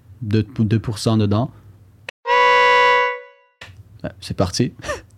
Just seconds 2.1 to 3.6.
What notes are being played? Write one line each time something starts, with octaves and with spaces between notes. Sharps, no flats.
B4 C#5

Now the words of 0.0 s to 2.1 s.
2%, 2% dedans,